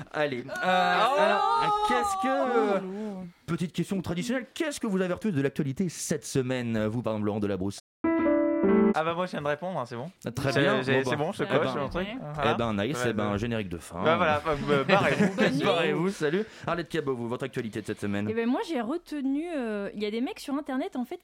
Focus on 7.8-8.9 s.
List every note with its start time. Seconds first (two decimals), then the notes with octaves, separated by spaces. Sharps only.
8.04 E4
8.19 E4
8.25 D4
8.63 G3
8.68 A3